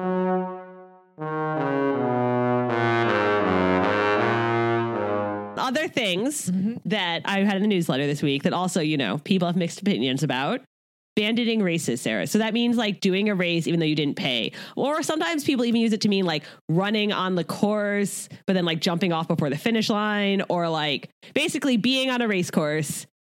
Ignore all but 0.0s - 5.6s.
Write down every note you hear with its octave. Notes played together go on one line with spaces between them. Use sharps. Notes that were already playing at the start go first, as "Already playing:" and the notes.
Already playing: F#3
D#3
C#3
B2
A#2
G#2
F#2
G#2
A#2
G#2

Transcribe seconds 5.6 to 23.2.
other things Mhm. that I had in the newsletter this week that also, you know, people have mixed opinions about. Banditing races, Sarah. So that means like doing a race even though you didn't pay. Or sometimes people even use it to mean like running on the course, but then like jumping off before the finish line, or like basically being on a race course